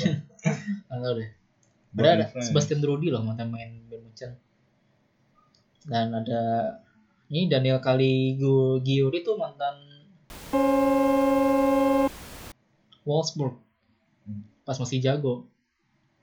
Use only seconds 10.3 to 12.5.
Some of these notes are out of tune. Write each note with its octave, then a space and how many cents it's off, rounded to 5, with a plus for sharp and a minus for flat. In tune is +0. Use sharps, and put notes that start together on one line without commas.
C#4 -5 C5 +25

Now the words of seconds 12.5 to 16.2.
Wolfsburg pas masih jago